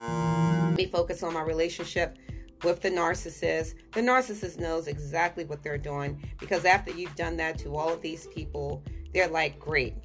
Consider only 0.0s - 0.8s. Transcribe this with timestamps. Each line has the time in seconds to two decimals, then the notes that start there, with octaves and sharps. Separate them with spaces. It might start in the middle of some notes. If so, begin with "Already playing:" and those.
Already playing: A#2
0.08 E3
0.22 D#3
0.28 E3
0.47 F#3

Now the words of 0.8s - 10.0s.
me focus on my relationship with the narcissist. The narcissist knows exactly what they're doing because after you've done that to all of these people, they're like, great,